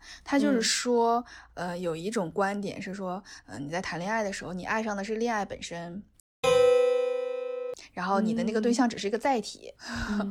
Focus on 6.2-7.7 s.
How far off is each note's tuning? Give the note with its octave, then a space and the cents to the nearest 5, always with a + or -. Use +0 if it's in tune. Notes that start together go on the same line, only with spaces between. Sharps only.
C4 -15 B4 +0